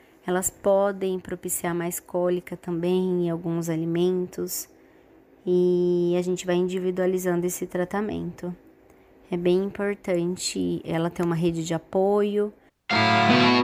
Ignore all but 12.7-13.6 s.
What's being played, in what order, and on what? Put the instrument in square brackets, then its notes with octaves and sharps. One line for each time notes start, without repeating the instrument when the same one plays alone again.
[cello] A2 E4 [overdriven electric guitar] F#3 F5
[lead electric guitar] B3 F#4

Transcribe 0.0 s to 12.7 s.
elas podem propiciar mais cólica também em alguns alimentos. e a gente vai individualizando esse tratamento. É bem importante ela ter uma rede de apoio